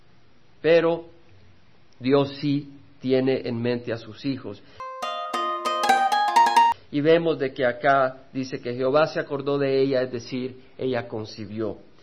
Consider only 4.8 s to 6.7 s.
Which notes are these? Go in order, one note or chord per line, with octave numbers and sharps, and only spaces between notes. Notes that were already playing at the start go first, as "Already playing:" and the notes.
Already playing: C5
D#5 F5
F4 D#5
C5 D#5
G#5
G5
D#5
G#5
F4
A#5
G#5
A#5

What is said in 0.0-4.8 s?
Pero Dios sí tiene en mente a sus hijos.